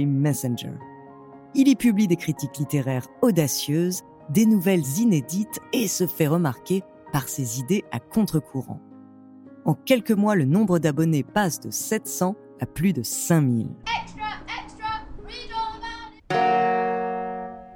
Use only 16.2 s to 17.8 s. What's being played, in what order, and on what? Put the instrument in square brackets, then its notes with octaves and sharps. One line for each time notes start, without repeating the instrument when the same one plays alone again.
[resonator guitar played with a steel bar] F#3 A#3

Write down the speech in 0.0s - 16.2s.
Messenger. Il y publie des critiques littéraires audacieuses, des nouvelles inédites et se fait remarquer par ses idées à contre-courant. En quelques mois, le nombre d'abonnés passe de 700 à plus de 5000.